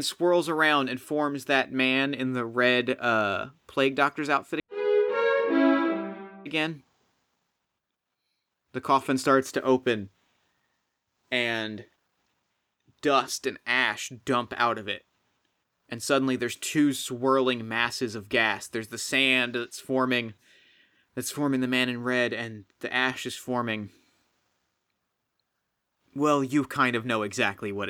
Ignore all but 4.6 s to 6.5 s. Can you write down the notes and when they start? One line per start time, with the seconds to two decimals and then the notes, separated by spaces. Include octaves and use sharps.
4.73 G#4 B4
5.11 A#4 C#5
5.49 C#4 E4
5.88 G3